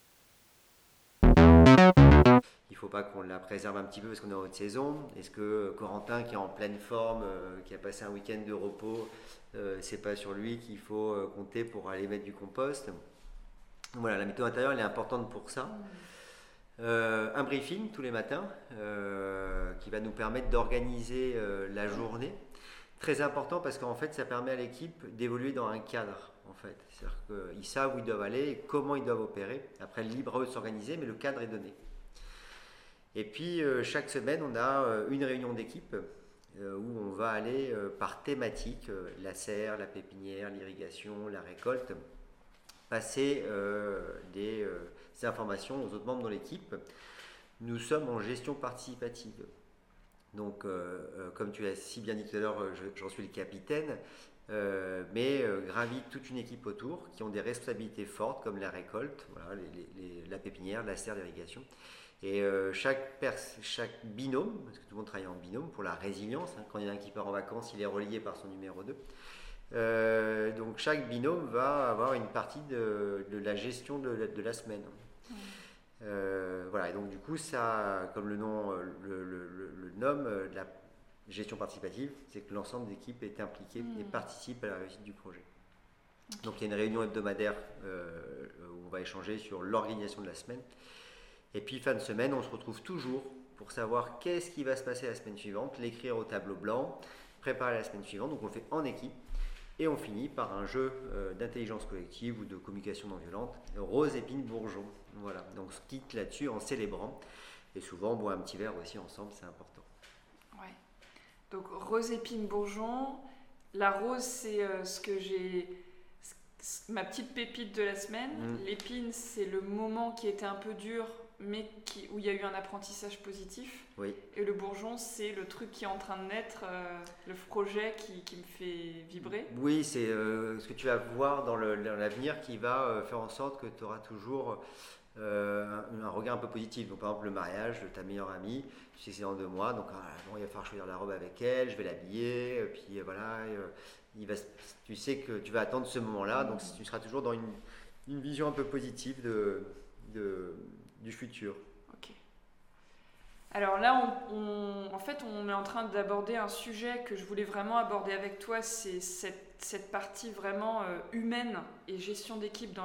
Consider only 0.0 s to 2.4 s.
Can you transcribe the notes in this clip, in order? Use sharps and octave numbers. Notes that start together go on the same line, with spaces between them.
E1
E2
C3
F#3
C#2
D2
B2